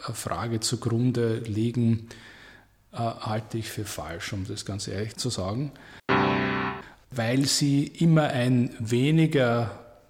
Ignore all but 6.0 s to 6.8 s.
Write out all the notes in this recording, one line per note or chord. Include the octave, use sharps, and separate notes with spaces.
D2 G2 C3